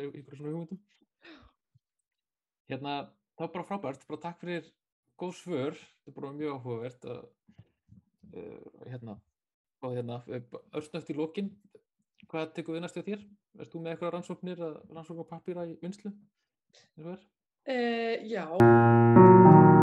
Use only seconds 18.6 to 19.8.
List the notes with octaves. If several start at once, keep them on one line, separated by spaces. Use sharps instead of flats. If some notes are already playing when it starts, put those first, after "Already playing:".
Already playing: A#2
F#3
D#3